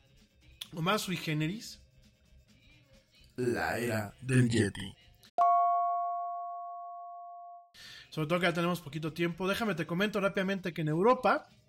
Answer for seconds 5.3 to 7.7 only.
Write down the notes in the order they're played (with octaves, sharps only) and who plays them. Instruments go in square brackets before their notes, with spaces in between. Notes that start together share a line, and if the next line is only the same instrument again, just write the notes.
[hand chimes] F5 C#6